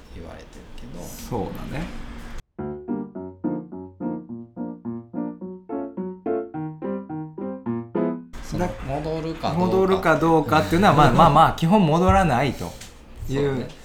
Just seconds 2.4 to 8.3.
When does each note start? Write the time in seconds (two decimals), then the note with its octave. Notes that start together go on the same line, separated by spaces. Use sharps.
2.59 D2
2.88 D3 G3 A#3
3.15 F#2
3.44 D3 F3 A#3 D#4
3.72 F#2
4.00 D3 F3 A#3 D#4
4.29 A#2
4.56 F3 A#3 D4
4.85 A#2
5.13 F3 A#3 D4
5.41 F#3
5.69 A3 C#4 F4 A4
5.97 F#3
6.26 A3 C#4 F4 A4
6.54 D#3
6.82 G3 C4
7.09 D#3
7.38 G3 C4
7.66 A#2
7.95 F3 G#3 B3 E4